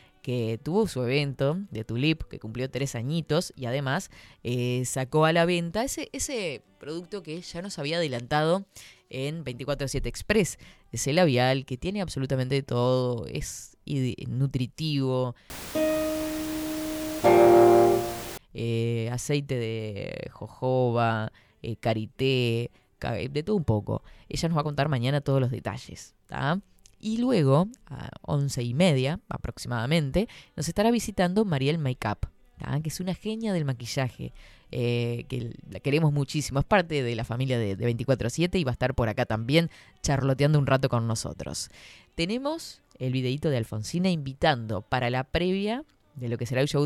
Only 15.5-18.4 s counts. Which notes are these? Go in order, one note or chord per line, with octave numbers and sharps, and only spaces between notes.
D#4
A#2 F3 G3